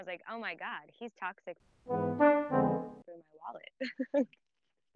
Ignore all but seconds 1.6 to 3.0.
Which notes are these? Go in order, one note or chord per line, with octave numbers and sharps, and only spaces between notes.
G#2 E3 B3
D4
F2 D3 G#3 B3 C4